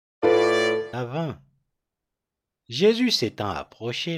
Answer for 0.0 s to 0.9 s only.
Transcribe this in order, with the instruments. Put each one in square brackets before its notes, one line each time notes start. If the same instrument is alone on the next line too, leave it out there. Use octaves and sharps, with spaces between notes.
[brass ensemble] A2 D5 [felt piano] F4 B4 [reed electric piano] A4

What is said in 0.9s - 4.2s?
à 20. Jésus s'étant approché